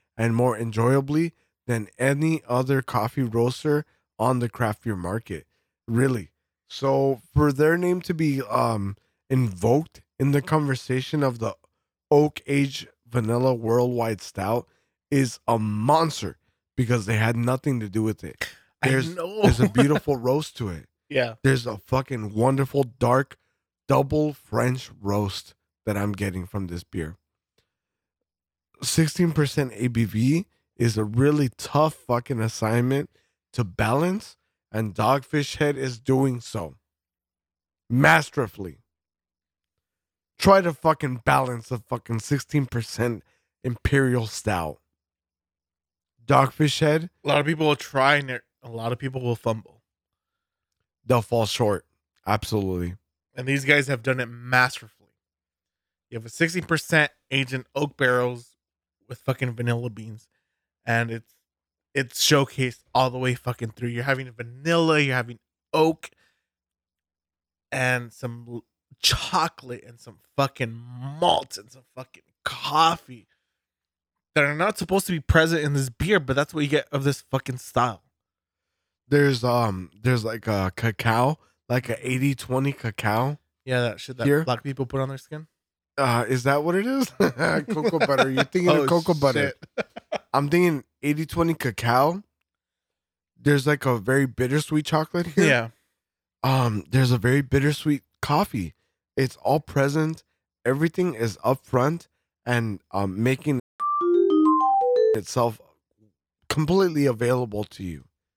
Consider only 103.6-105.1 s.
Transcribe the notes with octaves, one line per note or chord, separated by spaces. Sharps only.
D6
F4
G4
D#4
C6
G5
B4
A4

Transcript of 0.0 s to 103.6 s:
and more enjoyably than any other coffee roaster on the craft beer market. Really. So for their name to be um invoked in the conversation of the oak age vanilla worldwide stout is a monster because they had nothing to do with it. There's there's a beautiful roast to it. yeah. There's a fucking wonderful dark double French roast that I'm getting from this beer. 16% ABV is a really tough fucking assignment to balance, and Dogfish Head is doing so masterfully. Try to fucking balance a fucking 16% Imperial Stout. Dogfish Head, A lot of people will try and a lot of people will fumble. they'll fall short. Absolutely. And these guys have done it masterfully. You have a 60% aged oak barrels with fucking vanilla beans. And it's it's showcased all the way fucking through. You're having vanilla, you're having oak, and some chocolate and some fucking malt and some fucking coffee that are not supposed to be present in this beer, but that's what you get of this fucking style. There's um there's like a cacao, like a 80-20 cacao. Yeah, that shit that Here? black people put on their skin. Uh is that what it is? cocoa butter. You're thinking Oh, of cocoa butter. I'm thinking 80-20 cacao. There's like a very bittersweet chocolate here. Yeah. Um there's a very bittersweet coffee. It's all present. Everything is up front and um making